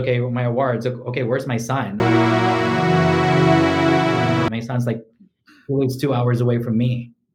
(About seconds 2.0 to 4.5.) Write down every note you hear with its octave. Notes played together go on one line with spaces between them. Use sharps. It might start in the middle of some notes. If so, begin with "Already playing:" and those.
Already playing: A#2 F#3 A#3 E4 F#4
F#2 C#3 E3 F#4
E4
E4
A#2 F#3 B3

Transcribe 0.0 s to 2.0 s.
Okay, my awards. Okay, where's my son?